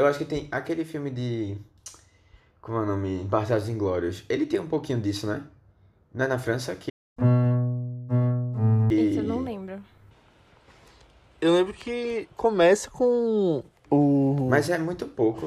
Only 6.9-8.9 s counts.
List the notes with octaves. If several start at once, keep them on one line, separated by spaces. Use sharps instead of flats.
B2
B2
A2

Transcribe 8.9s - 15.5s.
Isso eu não lembro. Eu lembro que começa com o Mas é muito pouco.